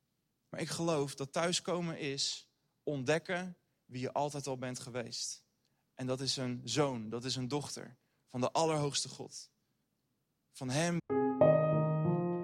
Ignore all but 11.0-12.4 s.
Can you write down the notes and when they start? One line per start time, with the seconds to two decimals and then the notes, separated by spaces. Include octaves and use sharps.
11.09 C3 G#4
11.41 D#3 D#5
11.72 D#3
12.05 F3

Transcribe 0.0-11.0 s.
Maar ik geloof dat thuiskomen is ontdekken wie je altijd al bent geweest. En dat is een zoon, dat is een dochter van de Allerhoogste God. Van Hem